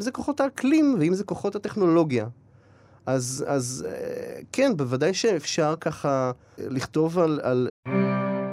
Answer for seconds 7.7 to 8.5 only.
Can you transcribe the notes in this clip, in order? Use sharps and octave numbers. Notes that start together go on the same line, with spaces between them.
C3 G3